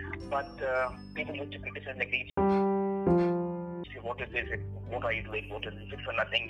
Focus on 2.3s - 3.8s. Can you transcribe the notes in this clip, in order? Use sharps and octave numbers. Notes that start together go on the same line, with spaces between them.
G3 G4
F3 F4